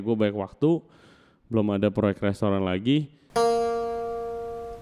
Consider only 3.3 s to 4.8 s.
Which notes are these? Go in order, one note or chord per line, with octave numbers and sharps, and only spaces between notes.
A#3